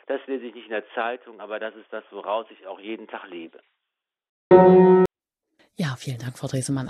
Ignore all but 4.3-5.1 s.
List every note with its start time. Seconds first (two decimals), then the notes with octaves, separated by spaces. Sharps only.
4.51 F3 F#3